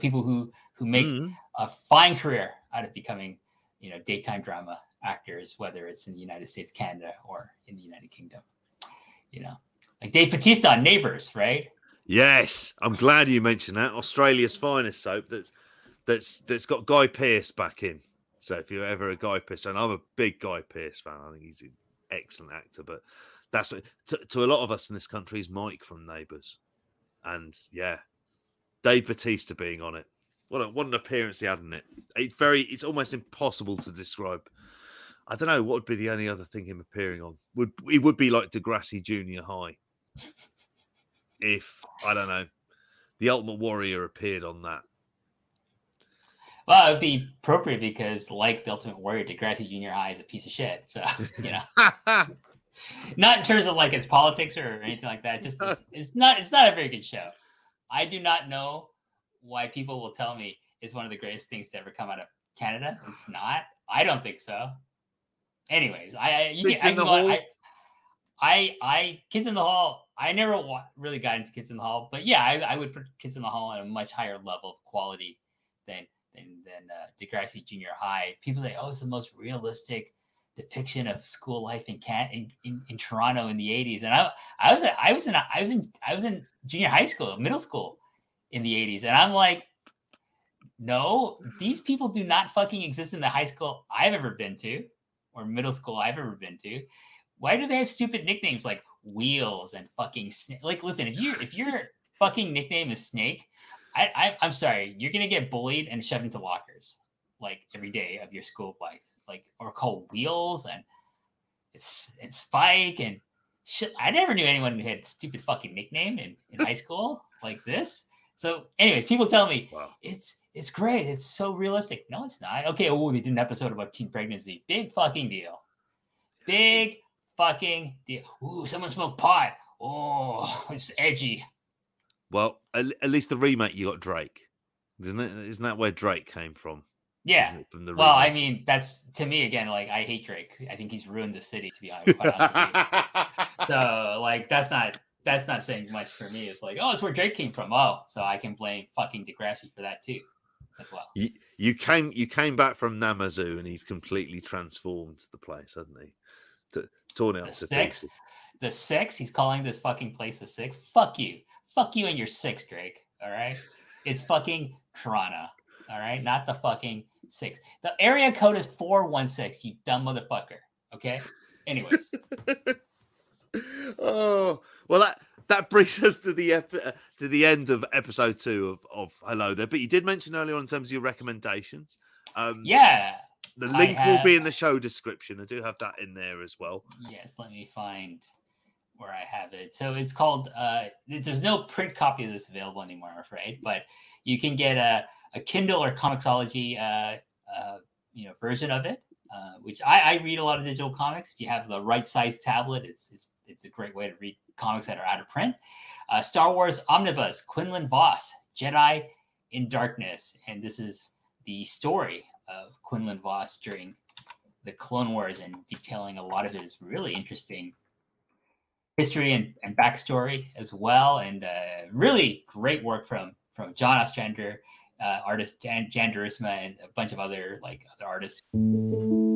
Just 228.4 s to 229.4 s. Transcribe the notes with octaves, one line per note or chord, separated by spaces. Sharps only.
A2
A3
A3
E4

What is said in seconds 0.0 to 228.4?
people who who make Mm. a fine career out of becoming, you know, daytime drama actors, whether it's in the United States, Canada, or in the United Kingdom. You know, like Dave Batista on Neighbors, right? Yes, I'm glad you mentioned that. Australia's finest soap that's that's that's got Guy Pearce back in. So if you're ever a Guy Pearce and I'm a big Guy Pearce fan. I think he's an excellent actor. But that's to, to a lot of us in this country is Mike from Neighbours, and yeah, Dave Batista being on it. What a, what an appearance he had in it. It's very. It's almost impossible to describe. I don't know what would be the only other thing him appearing on. Would it would be like Degrassi Junior High if I don't know, the Ultimate Warrior appeared on that. Well, it would be appropriate because, like the Ultimate Warrior, Degrassi Junior High is a piece of shit. So, you know, not in terms of like its politics or anything like that. Just it's, it's not it's not a very good show. I do not know why people will tell me it's one of the greatest things to ever come out of Canada. It's not. I don't think so. Anyways, I, I you Kids can, I can go I, I, I, Kids in the Hall. I never wa- really got into Kids in the Hall, but yeah, I, I would put Kids in the Hall at a much higher level of quality than than than uh, Degrassi Junior High. People say, "Oh, it's the most realistic depiction of school life in Can in, in, in Toronto in the '80s." And I, I was, I was in, I was in, I was in junior high school, middle school in the '80s, and I'm like, no, these people do not fucking exist in the high school I've ever been to, or middle school I've ever been to. Why do they have stupid nicknames like Wheels and fucking Snake? Like, listen, if you if your fucking nickname is Snake, I, I I'm sorry, you're gonna get bullied and shoved into lockers like every day of your school life, like or called Wheels and it's and Spike and shit. I never knew anyone who had stupid fucking nickname in in high school like this. So, anyways, people tell me Wow. it's it's great. It's so realistic. No, it's not. Okay, oh, they did an episode about teen pregnancy. Big fucking deal. Big fucking deal. Ooh, someone smoked pot. Oh, it's edgy. Well, at, at least the remake you got Drake, isn't it? Isn't that where Drake came from? Yeah. From the Well, I mean, that's to me again. Like, I hate Drake. I think he's ruined the city. To be honest, so like, that's not that's not saying much for me. It's like, oh, it's where Drake came from. Oh, so I can blame fucking Degrassi for that too, as well. you, you came you came back from Namazu and he's completely transformed the place, hasn't he? To, torn The six? The six. He's calling this fucking place the six. Fuck you. Fuck you and your six, Drake. All right. It's fucking Toronto. All right. Not the fucking six. The area code is 416, you dumb motherfucker. Okay. Anyways. oh well, that that brings us to the ep- uh, to the end of episode two of, of Hello There. But you did mention earlier on in terms of your recommendations. Um, Yeah. The link will be in the show description. I do have that in there as well. Yes. Let me find where I have it. So it's called, uh, there's no print copy of this available anymore, I'm afraid, but you can get a, a Kindle or Comixology, uh, uh, you know, version of it. Uh, which I, I read a lot of digital comics. If you have the right size tablet, it's it's it's a great way to read comics that are out of print. Uh, Star Wars Omnibus, Quinlan Vos, Jedi in Darkness, and this is the story of Quinlan Vos during the Clone Wars and detailing a lot of his really interesting history and, and backstory as well. And uh, really great work from from John Ostrander, uh, artist Jan, Jan Duursema, and a bunch of other like other artists